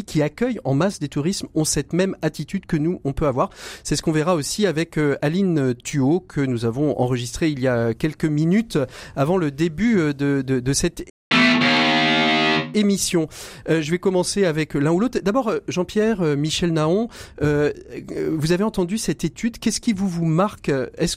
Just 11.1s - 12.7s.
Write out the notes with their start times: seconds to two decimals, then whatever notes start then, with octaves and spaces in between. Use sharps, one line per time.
11.32 E3 A3 B3
11.62 D#2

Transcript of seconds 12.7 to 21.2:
émission. Euh, je vais commencer avec l'un ou l'autre. D'abord, Jean-Pierre, Michel Naon, vous avez entendu cette étude. Qu'est-ce qui vous, vous marque? Est-ce